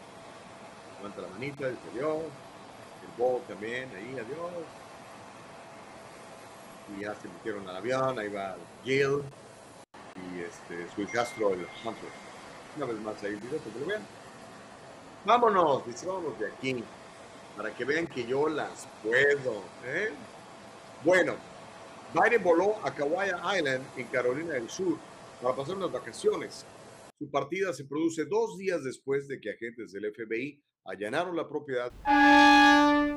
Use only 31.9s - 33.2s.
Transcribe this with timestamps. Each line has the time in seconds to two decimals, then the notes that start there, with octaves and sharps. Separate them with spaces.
32.08 D4 G#5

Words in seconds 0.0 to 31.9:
Levanta la manita, dice adiós. El Bob también, ahí, adiós. Y ya se metieron al avión, ahí va y este, su hijastro, el Hunter. Una vez más ahí el video, que lo vean. Vámonos, dice, vámonos de aquí, para que vean que yo las puedo. ¿eh? Bueno, Biden voló a Kauai Island en Carolina del Sur para pasar unas vacaciones. Su partida se produce dos días después de que agentes del FBI allanaron la propiedad